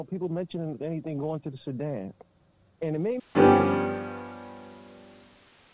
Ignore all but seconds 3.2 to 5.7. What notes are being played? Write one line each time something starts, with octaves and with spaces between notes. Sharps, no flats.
G2 F3 G3 B3 C#4 G4